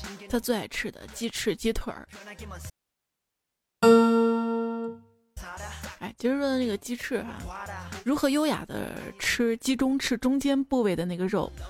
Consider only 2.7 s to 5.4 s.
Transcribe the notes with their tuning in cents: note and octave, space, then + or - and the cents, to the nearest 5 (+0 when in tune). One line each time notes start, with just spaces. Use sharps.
A#3 -25 A#4 -35